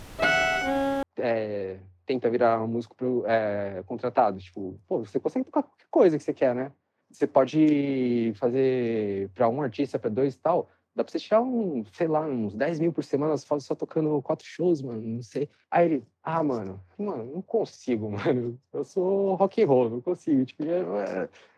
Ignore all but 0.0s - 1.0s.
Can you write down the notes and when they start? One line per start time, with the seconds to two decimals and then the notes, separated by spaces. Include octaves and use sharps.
0.20 E5 F#5
0.64 C#4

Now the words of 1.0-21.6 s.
é, tenta virar um músico pro, é, contratado? Tipo, pô, você consegue tocar qualquer coisa que você quer, né? Você pode fazer para um artista, para dois e tal dá pra você tirar um, sei lá, uns 10 mil por semana só tocando quatro shows, mano, não sei. Aí ele, ah, mano, mano, não consigo, mano. Eu sou rock and roll, não consigo. Tipo, é,